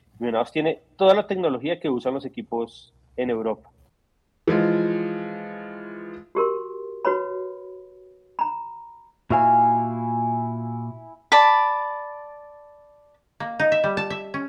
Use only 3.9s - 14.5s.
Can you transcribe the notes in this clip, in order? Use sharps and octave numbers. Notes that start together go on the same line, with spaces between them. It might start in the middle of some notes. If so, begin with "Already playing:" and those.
E3 F3 G#3 F4
F#4 G4 A#4 C6
F#4 B4 C#5 B5
A#5 B5
A#2 E4 F#4 F5 G#5
D5 A5 B5
A#3
D#4
E5
G3
A5
E5
C#4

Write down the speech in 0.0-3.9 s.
Millonarios tiene toda la tecnología que usan los equipos en Europa.